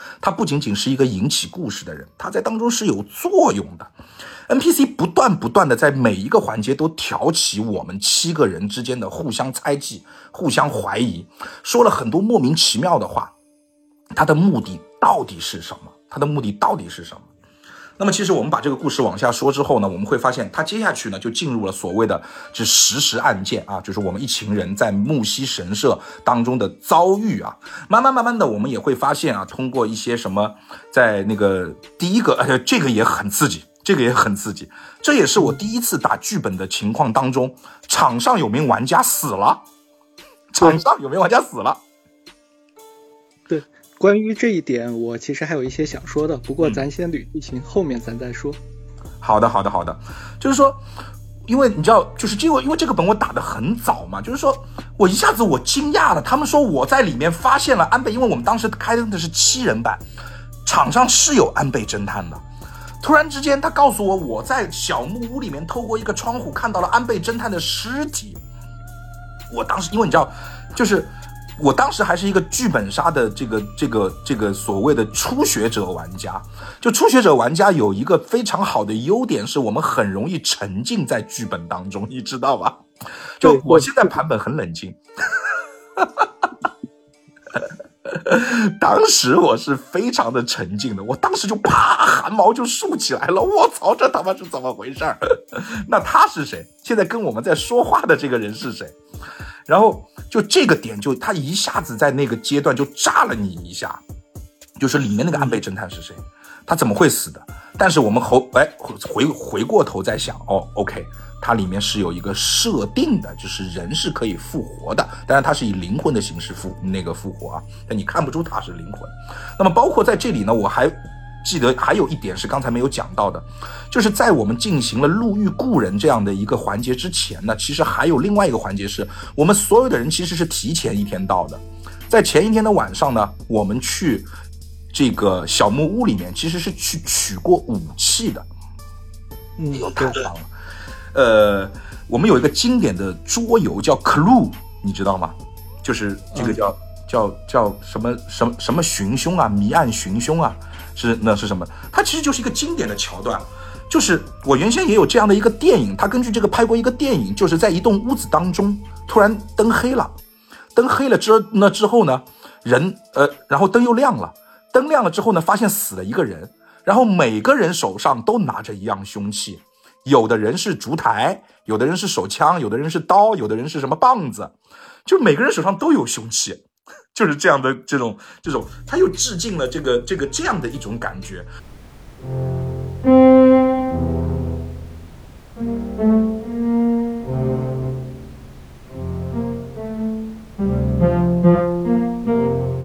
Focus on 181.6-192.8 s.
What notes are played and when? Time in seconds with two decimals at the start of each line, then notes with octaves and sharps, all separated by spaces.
182.21 F2 C3
183.05 C4
183.88 E2 C3
185.56 C2 C3 A#3
185.99 A3
186.40 A#3
187.24 D2 C3
188.91 F2 C3
189.33 A#3
189.75 A3
190.59 D2 C3 G3
191.01 F3
191.43 F3
191.85 A#3
192.26 F2 C3 A#3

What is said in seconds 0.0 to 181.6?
他不仅仅是一个引起故事的人，他在当中是有作用的。NPC 不断不断的在每一个环节都挑起我们七个人之间的互相猜忌、互相怀疑，说了很多莫名其妙的话。他的目的到底是什么？他的目的到底是什么？那么，其实我们把这个故事往下说之后呢，我们会发现，他接下去呢就进入了所谓的这实时案件啊，就是我们一群人在木西神社当中的遭遇啊。慢慢慢慢的，我们也会发现啊，通过一些什么，在那个第一个，呃，这个也很刺激，这个也很刺激，这也是我第一次打剧本的情况当中，场上有名玩家死了，场上有名玩家死了。对。关于这一点，我其实还有一些想说的，不过咱先捋剧情，后面咱再说。好的，好的，好的。就是说，因为你知道，就是因为因为这个本我打的很早嘛，就是说我一下子我惊讶了。他们说我在里面发现了安倍，因为我们当时开的是七人版，场上是有安倍侦探的。突然之间，他告诉我我在小木屋里面透过一个窗户看到了安倍侦探的尸体。我当时因为你知道，就是。我当时还是一个剧本杀的这个这个这个所谓的初学者玩家，就初学者玩家有一个非常好的优点，是我们很容易沉浸在剧本当中，你知道吧？就我现在盘本很冷静，当时我是非常的沉静的，我当时就啪汗毛就竖起来了，我操，这他妈是怎么回事儿？那他是谁？现在跟我们在说话的这个人是谁？然后就这个点，就他一下子在那个阶段就炸了你一下，就是里面那个安倍侦探是谁，他怎么会死的？但是我们后哎 回回过头再想，哦，OK，它里面是有一个设定的，就是人是可以复活的，当然它是以灵魂的形式复那个复活啊，但你看不出它是灵魂。那么包括在这里呢，我还。记得还有一点是刚才没有讲到的，就是在我们进行了路遇故人这样的一个环节之前呢，其实还有另外一个环节，是我们所有的人其实是提前一天到的，在前一天的晚上呢，我们去这个小木屋里面，其实是去取过武器的。嗯，太棒了。呃，我们有一个经典的桌游叫 Clue，你知道吗？就是这个叫叫叫什么什么什么寻凶啊，谜案寻凶啊。是那是什么？它其实就是一个经典的桥段，就是我原先也有这样的一个电影，它根据这个拍过一个电影，就是在一栋屋子当中，突然灯黑了，灯黑了之那之后呢，人呃，然后灯又亮了，灯亮了之后呢，发现死了一个人，然后每个人手上都拿着一样凶器，有的人是烛台，有的人是手枪，有的人是刀，有的人是什么棒子，就每个人手上都有凶器。就是这样的这种这种，他又致敬了这个这个这样的一种感觉，